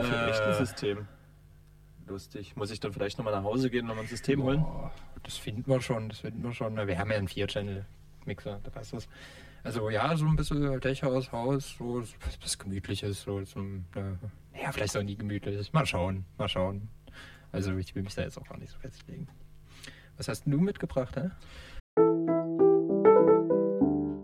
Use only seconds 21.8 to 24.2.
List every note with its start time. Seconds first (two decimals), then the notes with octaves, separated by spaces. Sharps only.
21.97 E3 A4
22.28 E3 E4
22.59 E3 G4
22.89 G3
23.05 A4
23.16 E3 B4
23.27 A4
23.50 G3 B4
23.81 D2